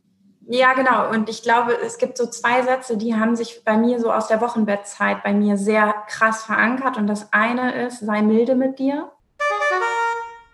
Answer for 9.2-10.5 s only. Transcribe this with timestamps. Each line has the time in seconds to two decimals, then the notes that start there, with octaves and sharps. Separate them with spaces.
9.40 D5
9.51 G#4
9.61 D5
9.71 F#4
9.81 A#4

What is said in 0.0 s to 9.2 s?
Ja, genau. Und ich glaube, es gibt so zwei Sätze, die haben sich bei mir so aus der Wochenbettzeit bei mir sehr krass verankert. Und das eine ist, sei milde mit dir.